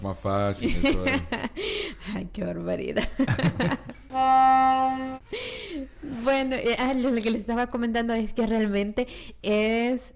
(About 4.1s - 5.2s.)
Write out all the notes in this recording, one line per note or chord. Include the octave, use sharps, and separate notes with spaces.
C4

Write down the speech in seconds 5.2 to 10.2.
bueno, eh, ah, lo que les estaba comentando es que realmente es,